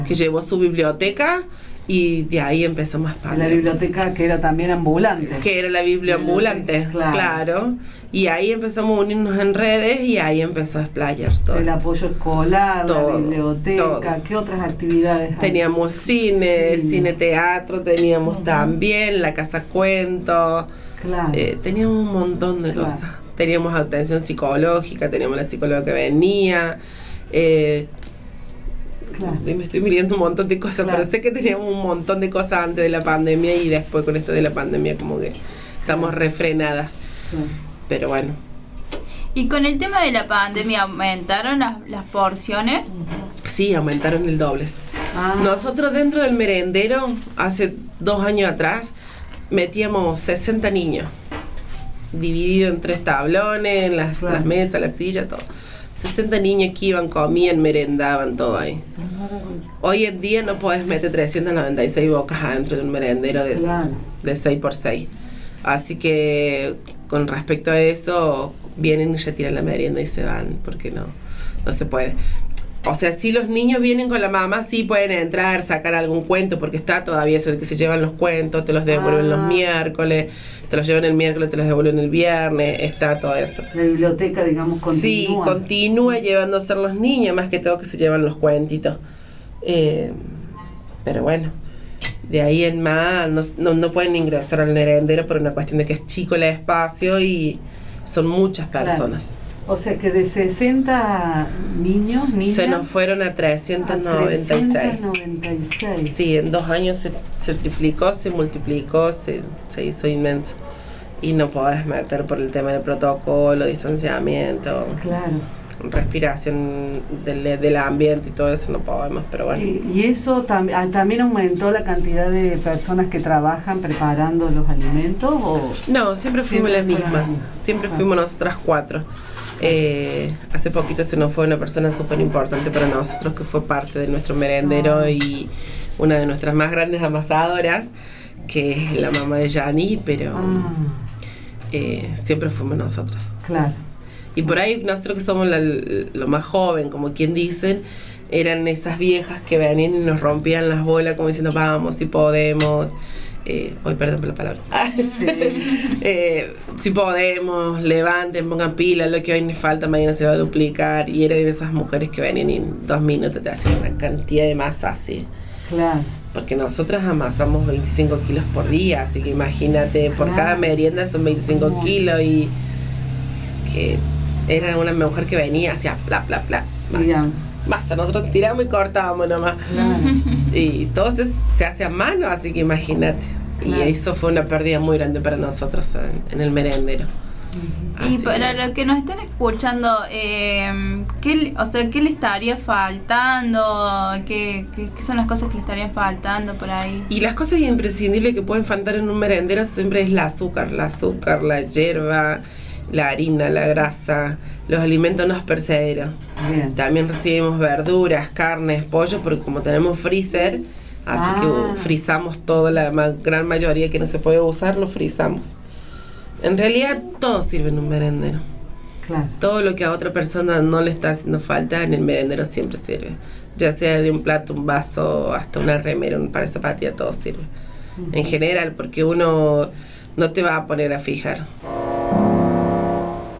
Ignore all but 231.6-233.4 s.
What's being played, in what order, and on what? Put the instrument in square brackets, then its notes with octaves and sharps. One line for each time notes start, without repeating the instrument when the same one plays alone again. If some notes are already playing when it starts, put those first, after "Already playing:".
[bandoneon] A#2 C#3 E3
[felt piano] E2 G#2 F3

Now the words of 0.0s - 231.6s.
que llevó su biblioteca y de ahí empezamos a la biblioteca que era también ambulante. que era la Biblia ambulante, Claro. claro. Y ahí empezamos a unirnos en redes y ahí empezó a explayar todo. El apoyo escolar, Todo, la biblioteca, todo. ¿qué otras actividades hay? Teníamos cine, Sí. cine teatro, teníamos también la casa cuento, Claro. eh, teníamos un montón de Claro. cosas. Teníamos atención psicológica, teníamos la psicóloga que venía, eh, claro. y me estoy mirando un montón de cosas, Claro. pero sé que teníamos un montón de cosas antes de la pandemia y después con esto de la pandemia como que estamos refrenadas. claro. Pero bueno, Y con el tema de la pandemia, ¿aumentaron las, las porciones? sí, aumentaron el dobles. Ah, Nosotros dentro del merendero, hace dos años atrás, metíamos 60 niños, dividido en tres tablones, las, Claro. las mesas, las sillas, todo. 60 niños que iban, comían, merendaban, todo ahí. Hoy en día no puedes meter 396 bocas adentro de un merendero de, Claro. de 6 por 6 Así que con respecto a eso, vienen y retiran la merienda y se van, porque no, no se puede. O sea, si los niños vienen con la mamá, sí pueden entrar, sacar algún cuento, porque está todavía eso de que se llevan los cuentos, te los devuelven los Ah. miércoles, te los llevan el miércoles, te los devuelven el viernes, está todo eso. La biblioteca, digamos, continúa. Sí, continúa llevándose los niños, más que todo que se llevan los cuentitos. Eh, pero bueno, de ahí en más no, no, no pueden ingresar al merendero por una cuestión de que es chico el espacio y son muchas Claro. O sea que de 60 niños, niñas, Se nos fueron a a 396. 396. Sí, en dos años se, se triplicó, se multiplicó, se, se hizo inmenso. Y no podés meter por el tema del protocolo, distanciamiento. Claro. respiración del, del ambiente y todo eso no podemos, pero bueno. Y, y eso tam- ah, también aumentó la cantidad de personas que trabajan preparando los alimentos o No, siempre fuimos Siempre las mismas, fueron- siempre Ajá. fuimos nosotras cuatro. Eh, hace poquito se nos fue una persona súper importante para nosotros que fue parte de nuestro merendero Ah. y una de nuestras más grandes amasadoras, que es la mamá de Yani, pero Ah, eh, siempre fuimos nosotros. claro. Y por ahí nosotros que somos la- lo más joven, como quien dicen, eran esas viejas que venían y nos rompían las bolas como diciendo, vamos, si podemos. Eh, hoy perdón por la palabra. Sí. Eh, si podemos, levanten, pongan pila, lo que hoy nos falta mañana se va a duplicar. Y eran esas mujeres que venían y en dos minutos te hacían una cantidad de masa así. Claro. Porque nosotras amasamos 25 kilos por día, así que imagínate, por Claro. cada merienda son 25 Muy. kilos y que era una mujer que venía, hacía pla, pla, pla, masa. Masa, nosotros tiramos y cortábamos nomás. Claro. Y todo se, se hace a mano, así que imagínate. Claro. Y eso fue una pérdida muy grande para nosotros en, en el merendero. Y para los que nos están escuchando, eh, ¿qué, le- o sea, ¿qué le estaría faltando? ¿Qué, qué, qué son las cosas que le estarían faltando por ahí? Y las cosas imprescindibles que pueden faltar en un merendero siempre es el azúcar, el azúcar, la hierba, la harina, la grasa, los alimentos no perecederos. Bien. También recibimos verduras, carnes, pollo, porque como tenemos freezer, Así Ah. que frizamos todo, la ma- gran mayoría que no se puede usar, lo frizamos. En realidad todo sirve en un merendero. Claro. Todo lo que a otra persona no le está haciendo falta, en el merendero siempre sirve. Ya sea de un plato, un vaso, hasta una remera, un par de zapatillas, todo sirve. En general, porque uno no te va a poner a fijar.